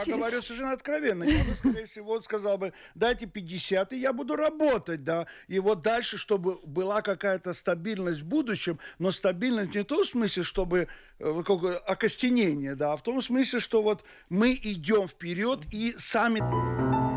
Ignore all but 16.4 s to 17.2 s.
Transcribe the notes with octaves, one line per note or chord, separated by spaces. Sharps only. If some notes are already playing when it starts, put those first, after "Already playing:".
Already playing: B1
F2 B5
C3
A5